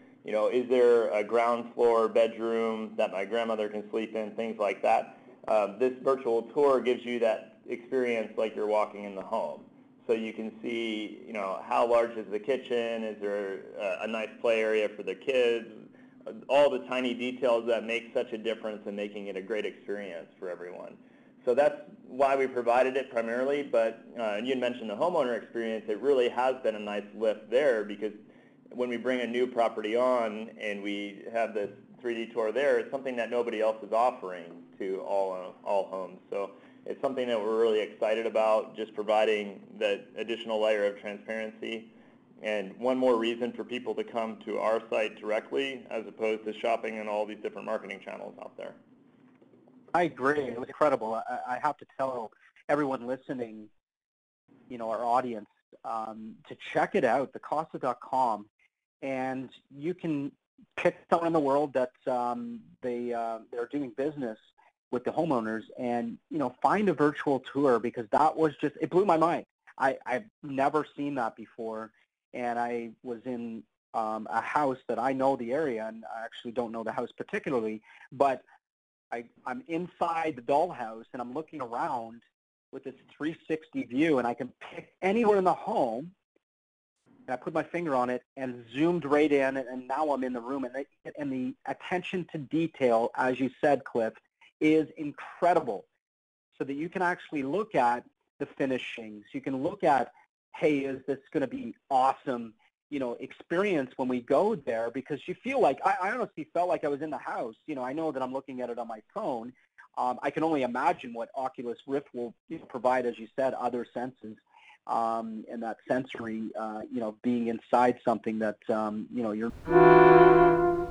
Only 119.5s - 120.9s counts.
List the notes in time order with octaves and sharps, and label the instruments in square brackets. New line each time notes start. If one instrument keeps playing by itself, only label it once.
[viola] E3 D4 [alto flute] F4 [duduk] F#4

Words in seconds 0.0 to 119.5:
you know, is there a ground floor bedroom that my grandmother can sleep in, things like that. Um, this virtual tour gives you that experience like you're walking in the home. So you can see, you know, how large is the kitchen? Is there a, a nice play area for the kids? All the tiny details that make such a difference in making it a great experience for everyone. So that's why we provided it primarily, but uh, you mentioned the homeowner experience. It really has been a nice lift there because when we bring a new property on and we have this 3D tour there, it's something that nobody else is offering to all, all homes. So it's something that we're really excited about, just providing that additional layer of transparency and one more reason for people to come to our site directly as opposed to shopping in all these different marketing channels out there. I agree. It was incredible. I, I have to tell everyone listening, you know, our audience, um, to check it out, vacasa.com, and you can pick someone in the world that um, they uh, they're doing business with the homeowners and you know find a virtual tour because that was just it blew my mind. I I've never seen that before, and I was in um, a house that I know the area and I actually don't know the house particularly, but I I'm inside the dollhouse and I'm looking around with this 360 view and I can pick anywhere in the home and I put my finger on it and zoomed right in, and now I'm in the room. And, and the attention to detail, as you said, Cliff, is incredible so that you can actually look at the finishings. You can look at, hey, is this going to be awesome, you know, experience when we go there? Because you feel like, I, I honestly felt like I was in the house. You know, I know that I'm looking at it on my phone. Um, I can only imagine what Oculus Rift will you know, provide, as you said, other senses. Um, and that sensory, uh, you know, being inside something that, um, you know, you're